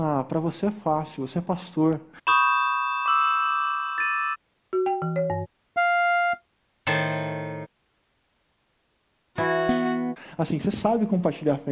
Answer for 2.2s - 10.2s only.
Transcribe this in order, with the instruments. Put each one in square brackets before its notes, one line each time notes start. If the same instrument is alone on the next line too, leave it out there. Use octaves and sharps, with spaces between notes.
[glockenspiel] B5 C#6 D#6 [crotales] G6 E7
[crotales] D6 E6
[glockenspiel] A6 D#7
[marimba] F#4
G5
E3
C#5
G2
[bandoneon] F5
[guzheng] A2 D#3 C5 A5
[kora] E3 E4 [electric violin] F#4
[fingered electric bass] B3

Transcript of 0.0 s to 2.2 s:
ah, para você é fácil, você é pastor.